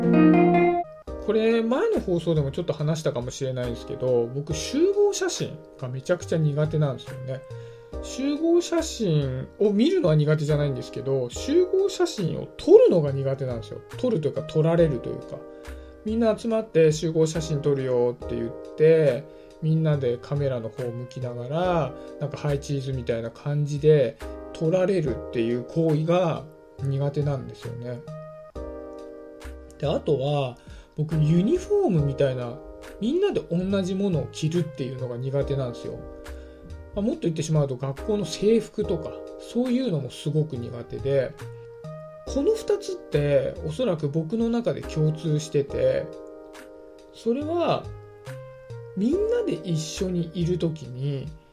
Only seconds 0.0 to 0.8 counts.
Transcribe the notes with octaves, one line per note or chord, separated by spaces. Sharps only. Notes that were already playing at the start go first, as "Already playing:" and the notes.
Already playing: F2 F3 A#3
D#4
F4
F4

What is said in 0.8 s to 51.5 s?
これ前の放送でもちょっと話したかもしれないですけど、僕集合写真がめちゃくちゃ苦手なんですよね。集合写真を見るのは苦手じゃないんですけど、集合写真を撮るのが苦手なんですよ。撮るというか撮られるというか。みんな集まって集合写真撮るよって言って、みんなでカメラの方を向きながら、なんかハイチーズみたいな感じで撮られるっていう行為が苦手なんですよね。で、あとは、僕ユニフォームみたいな、みんなで同じものを着るっていうのが苦手なんですよ。まあ、もっと言ってしまうと学校の制服とかそういうのもすごく苦手で この2つっておそらく僕の中で共通してて それはみんなで一緒にいる時に